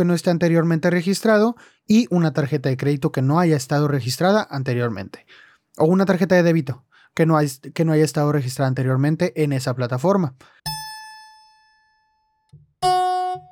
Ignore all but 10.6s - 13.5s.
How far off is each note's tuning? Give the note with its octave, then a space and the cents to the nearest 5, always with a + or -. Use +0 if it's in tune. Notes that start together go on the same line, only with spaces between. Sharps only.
A5 -20
F#4 -20